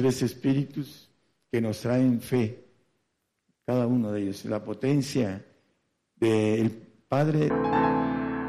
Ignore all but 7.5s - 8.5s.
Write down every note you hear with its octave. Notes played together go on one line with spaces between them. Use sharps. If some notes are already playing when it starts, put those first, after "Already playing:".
Already playing: D2 C3 E3 A3 C4
G#5
D2 C3 E3 A3 C4 A5
G#5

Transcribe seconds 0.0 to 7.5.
tres espíritus que nos traen fe, cada uno de ellos, la potencia del Padre